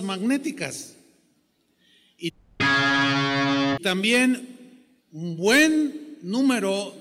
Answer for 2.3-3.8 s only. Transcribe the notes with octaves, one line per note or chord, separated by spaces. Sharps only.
C#3 G#4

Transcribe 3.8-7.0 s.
también un buen número